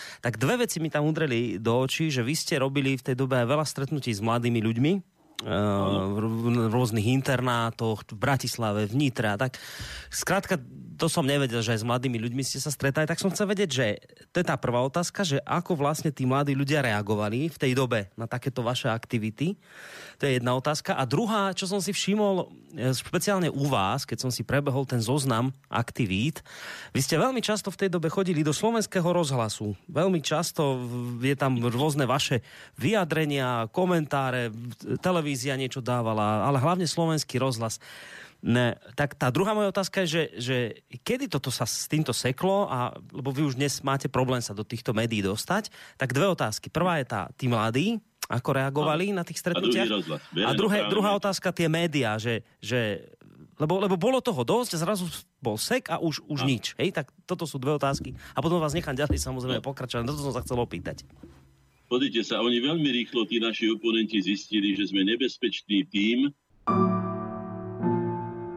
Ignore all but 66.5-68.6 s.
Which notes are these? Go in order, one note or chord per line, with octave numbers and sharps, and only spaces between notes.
A2 F#3 D6
A#2 F3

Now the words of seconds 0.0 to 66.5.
tak dve veci mi tam udreli do očí, že vy ste robili v tej dobe veľa stretnutí s mladými ľuďmi, v rôznych internátoch v Bratislave, v Nitre a tak. Skrátka, to som nevedel, že aj s mladými ľuďmi ste sa stretali, tak som chcel vedieť, že to je tá prvá otázka, že ako vlastne tí mladí ľudia reagovali v tej dobe na takéto vaše aktivity. To je jedna otázka. A druhá, čo som si všimol e, špeciálne u vás, keď som si prebehol ten zoznam aktivít, vy ste veľmi často v tej dobe chodili do slovenského rozhlasu. Veľmi často je tam rôzne vaše vyjadrenia, komentáre, televízia niečo dávala, ale hlavne slovenský rozhlas. Ne, tak tá druhá moja otázka je, že, že kedy toto sa s týmto seklo, a, lebo vy už dnes máte problém sa do týchto médií dostať, tak dve otázky. Prvá je tá, tí mladí, ako reagovali no. na tých stretnutiach. A, a druhé, druhá otázka, tie médiá, že, že lebo, lebo bolo toho dosť, zrazu bol sek a už, už nič. Hej, tak toto sú dve otázky. A potom vás nechám ďalej samozrejme no. pokračovať. Toto som sa chcel opýtať. Pozrite sa, oni veľmi rýchlo, tí naši oponenti zistili, že sme nebezpeční tým,